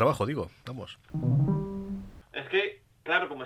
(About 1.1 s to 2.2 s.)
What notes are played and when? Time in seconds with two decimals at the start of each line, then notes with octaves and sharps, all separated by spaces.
1.14 D#3
1.23 B2
1.31 C#3
1.39 D#3
1.48 G3